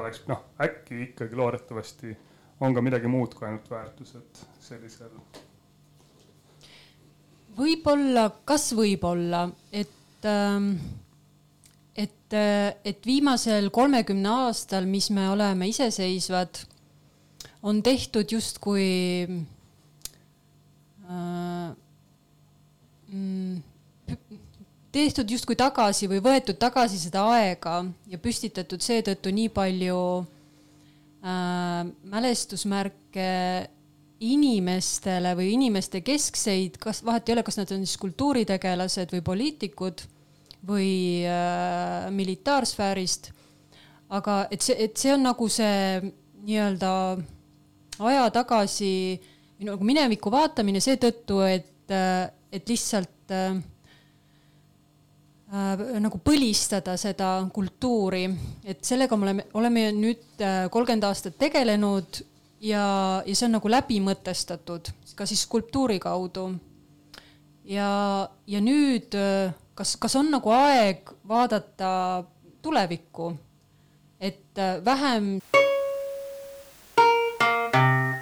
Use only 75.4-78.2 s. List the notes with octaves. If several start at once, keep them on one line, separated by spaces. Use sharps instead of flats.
C#5
A#4
A#3
C3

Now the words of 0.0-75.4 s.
oleks noh, äkki ikkagi loodetavasti on ka midagi muud kui ainult väärtused sellisel. võib-olla, kas võib-olla, et ähm et, et viimasel kolmekümne aastal, mis me oleme iseseisvad, on tehtud justkui äh, mm, tehtud justkui tagasi või võetud tagasi seda aega ja püstitatud seetõttu nii palju äh, mälestusmärke inimestele või inimeste keskseid, kas vahet ei ole, kas nad on siis kultuuritegelased või poliitikud või äh, militaarsfäärist. aga et see, et see on nagu see nii-öelda aja tagasi nagu minevikku vaatamine seetõttu, et, äh, et lihtsalt äh, äh, nagu põlistada seda kultuuri, et sellega me oleme, oleme nüüd äh, kolmkümmend aastat tegelenud ja, ja see on nagu läbi mõtestatud ka siis skulptuuri kaudu. ja, ja nüüd äh, kas, kas on nagu aeg vaadata tulevikku, et äh, vähem